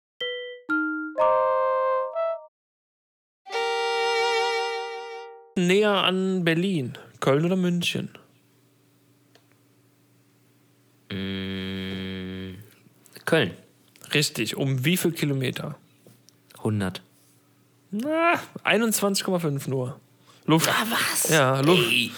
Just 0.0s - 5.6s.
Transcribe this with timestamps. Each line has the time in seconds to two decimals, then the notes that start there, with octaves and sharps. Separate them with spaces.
0.20 B4 B6 G7
0.69 D#4 F6
1.18 C5 D#5 A#5 D6
2.15 E5
3.48 G4 A#4